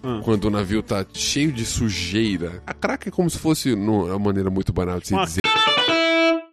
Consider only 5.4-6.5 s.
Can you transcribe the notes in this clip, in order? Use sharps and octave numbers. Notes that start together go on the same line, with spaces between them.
A4
A4
D5
B4
E4